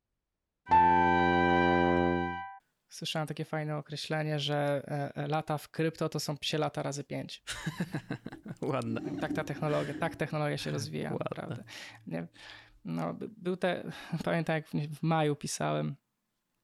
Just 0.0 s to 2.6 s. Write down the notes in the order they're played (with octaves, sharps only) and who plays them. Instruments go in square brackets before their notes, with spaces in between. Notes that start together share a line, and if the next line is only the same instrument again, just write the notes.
[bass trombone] F2 [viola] G5 B5 [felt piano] A5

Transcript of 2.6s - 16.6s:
Słyszałem takie fajne określenie, że e, e, lata w krypto to są psie lata razy pięć. Ładne. Tak ta technologia, tak technologia się rozwija, Ładne. naprawdę. Nie, no, był te, pamiętam jak w maju pisałem,